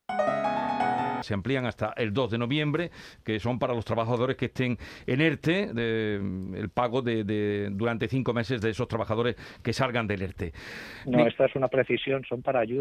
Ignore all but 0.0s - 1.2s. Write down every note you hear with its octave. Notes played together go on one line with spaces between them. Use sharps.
G#3 F#5
D#5
C#3 E5
E2 G#5
A5
E2
G#5
E1 F#5
C#3 A5